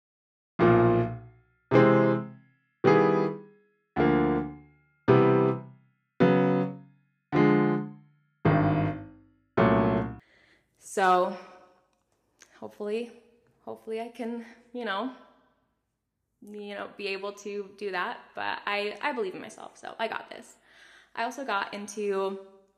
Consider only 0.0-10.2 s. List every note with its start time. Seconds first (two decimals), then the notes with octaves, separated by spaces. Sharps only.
0.59 B1 A#2 F3
1.71 C3 E3 G#3 C4
2.84 D#3 G3 B3 E4 G#4
3.96 D2 D3 F3 A#3
5.08 C3 E3 G3 B3
6.20 C#3 F#3 B3
7.32 D3 F3 G#3
8.45 G#1 G2 D#3
9.57 C2 A#2 F#3 A3 C#4